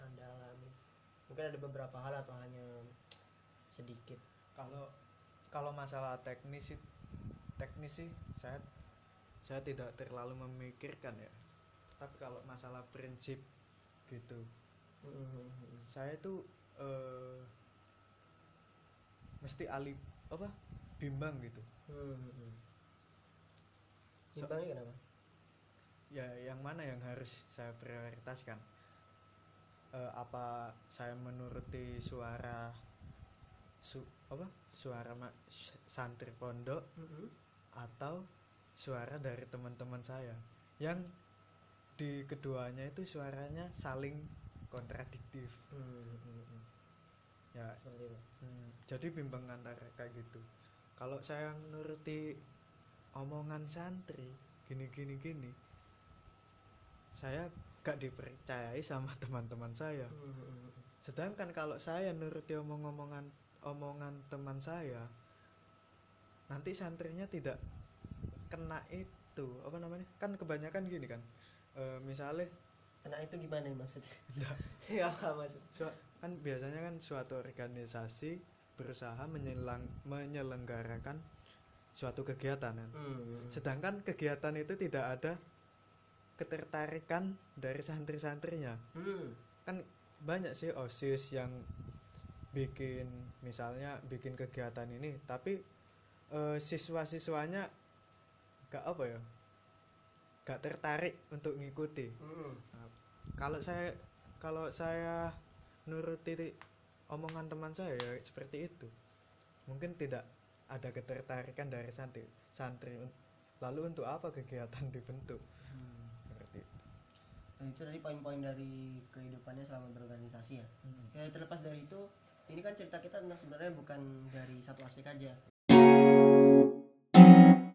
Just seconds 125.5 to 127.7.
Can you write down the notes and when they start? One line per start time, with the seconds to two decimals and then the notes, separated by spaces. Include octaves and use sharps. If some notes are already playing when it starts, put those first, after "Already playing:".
125.69 C#3 A#3 C#4 F#4 G#4 A#5
127.14 F3 F#3 C4 C#4 D#4 B4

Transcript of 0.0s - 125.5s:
anda alami? Mungkin ada beberapa hal atau hanya sedikit? Kalau kalau masalah teknis sih teknis sih saya saya tidak terlalu memikirkan ya. Tapi kalau masalah prinsip gitu. Saya tuh eh, mesti alih apa? Bimbang gitu. So- Bimbangnya kenapa? Ya yang mana yang harus saya prioritaskan? Eh, apa saya menuruti suara su apa? Suara ma- santri pondok atau suara dari teman-teman saya? Yang di keduanya itu suaranya saling kontradiktif. Ya. Seperti itu. hmm, jadi bimbang antara kayak gitu. Kalau saya nuruti omongan santri gini gini gini saya gak dipercayai sama teman-teman saya sedangkan kalau saya nuruti omong-omongan omongan teman saya nanti santrinya tidak kena itu apa namanya kan kebanyakan gini kan e, misalnya Kena itu gimana maksudnya? Saya paham maksud. su- kan biasanya kan suatu organisasi berusaha menyelang, menyelenggarakan suatu kegiatan kan. sedangkan kegiatan itu tidak ada ketertarikan dari santri-santrinya Hmm. kan banyak sih osis yang bikin misalnya bikin kegiatan ini tapi eh, siswa-siswanya gak apa ya gak tertarik untuk ngikuti Hmm. Nah, kalau saya kalau saya nuruti omongan teman saya ya seperti itu mungkin tidak ada ketertarikan dari santri santri lalu untuk apa kegiatan dibentuk Hmm. seperti itu. Nah, itu tadi poin-poin dari kehidupannya selama berorganisasi ya. Ya terlepas dari itu, ini kan cerita kita tentang sebenarnya bukan dari satu aspek aja,